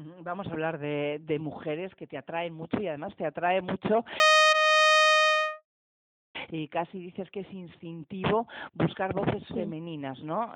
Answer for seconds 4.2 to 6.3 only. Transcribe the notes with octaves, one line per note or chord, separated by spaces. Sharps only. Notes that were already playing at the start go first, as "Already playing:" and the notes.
Already playing: D#5
D#5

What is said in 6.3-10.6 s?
y casi dices que es instintivo buscar voces femeninas, ¿no?